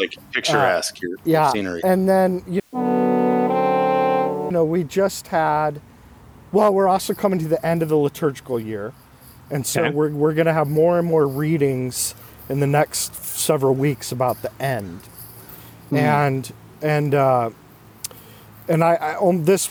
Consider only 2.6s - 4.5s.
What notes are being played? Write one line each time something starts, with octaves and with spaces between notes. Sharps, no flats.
F#2 D3 F#3 B3
C4